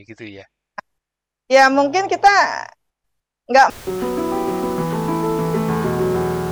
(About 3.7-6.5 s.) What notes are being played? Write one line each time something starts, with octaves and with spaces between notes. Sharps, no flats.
F#3
B3
E4
G4
F#3
B3
E3
A3
E4
A4
E3
A3
E2
B2
F#3
E2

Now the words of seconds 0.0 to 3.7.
gitu ya. Ya mungkin kita nggak